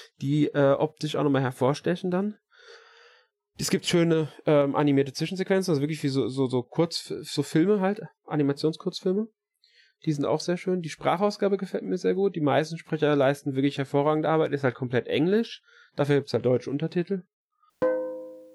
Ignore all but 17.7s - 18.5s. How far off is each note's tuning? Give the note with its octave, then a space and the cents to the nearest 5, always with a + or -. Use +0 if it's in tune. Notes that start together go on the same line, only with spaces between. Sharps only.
D#4 +20 C5 -40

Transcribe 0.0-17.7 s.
die äh, optisch auch nochmal hervorstechen dann. Es gibt schöne ähm, animierte Zwischensequenzen, also wirklich wie so, so, so kurz, so Filme halt, Animationskurzfilme. Die sind auch sehr schön. Die Sprachausgabe gefällt mir sehr gut. Die meisten Sprecher leisten wirklich hervorragende Arbeit. Ist halt komplett Englisch. Dafür gibt's halt deutsche Untertitel.